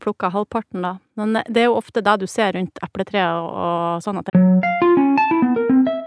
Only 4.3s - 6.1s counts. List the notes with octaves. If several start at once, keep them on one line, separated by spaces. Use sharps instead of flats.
F#3
F5
F4
C#4
A5
E4
B3
A#4
C4
E5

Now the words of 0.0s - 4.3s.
plukka halvparten, da. Men eh, det er jo ofte det du ser rundt epletreet, og, og sånn at